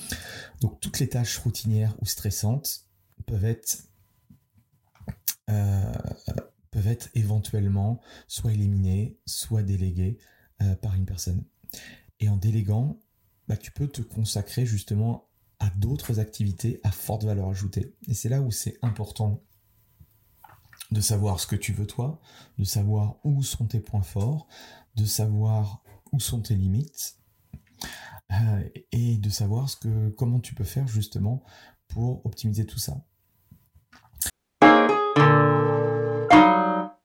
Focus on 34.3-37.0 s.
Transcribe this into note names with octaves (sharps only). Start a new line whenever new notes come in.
A#3 C4 D#4 G#4 C#5
G#4
A#2 D3
F#3 G3 B3 D#4 D#5 F5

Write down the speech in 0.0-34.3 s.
Donc toutes les tâches routinières ou stressantes peuvent être euh, peuvent être éventuellement soit éliminées, soit déléguées euh, par une personne. Et en déléguant, bah, tu peux te consacrer justement à d'autres activités à forte valeur ajoutée. Et c'est là où c'est important de savoir ce que tu veux toi, de savoir où sont tes points forts, de savoir où sont tes limites euh, et de savoir ce que, comment tu peux faire justement pour optimiser tout ça.